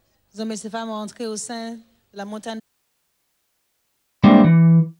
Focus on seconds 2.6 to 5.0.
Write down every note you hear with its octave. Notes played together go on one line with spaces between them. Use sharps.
G3 G#3 A#3 C4 D4 E4
E3